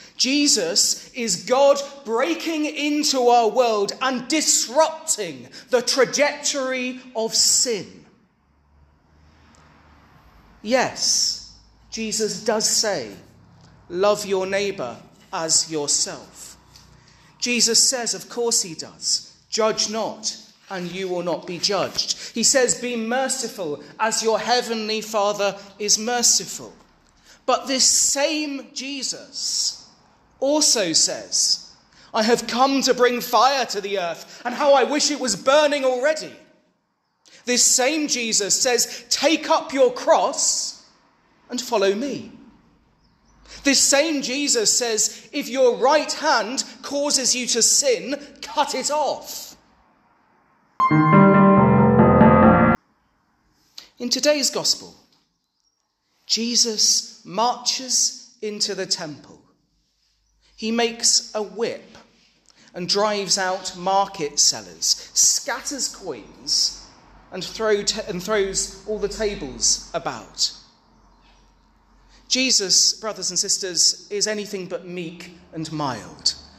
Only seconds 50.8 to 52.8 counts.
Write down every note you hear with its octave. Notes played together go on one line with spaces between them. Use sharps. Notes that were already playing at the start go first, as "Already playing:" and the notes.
Already playing: C6
D#3
G3
G3
F1
F1
F2
F2
A#1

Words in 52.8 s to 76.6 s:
In today's gospel, Jesus marches into the temple. He makes a whip and drives out market sellers, scatters coins, and, throw and throws all the tables about. Jesus, brothers and sisters, is anything but meek and mild,